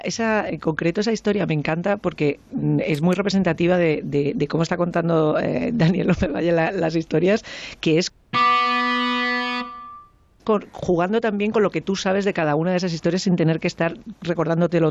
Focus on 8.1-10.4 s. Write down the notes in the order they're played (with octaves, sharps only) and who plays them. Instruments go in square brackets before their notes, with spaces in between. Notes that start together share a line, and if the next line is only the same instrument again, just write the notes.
[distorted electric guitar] B3 [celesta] D6